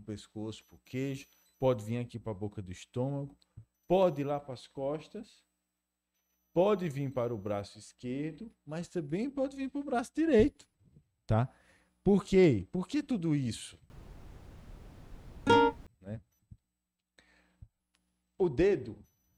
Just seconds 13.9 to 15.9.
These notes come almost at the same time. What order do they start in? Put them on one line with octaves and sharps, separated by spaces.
C#4 A#4 D4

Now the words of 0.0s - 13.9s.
o pescoço, para o queixo. Pode vir aqui para a boca do estômago. Pode ir lá para as costas pode vir para o braço esquerdo, mas também pode vir para o braço direito, tá? Por quê? Por que tudo isso,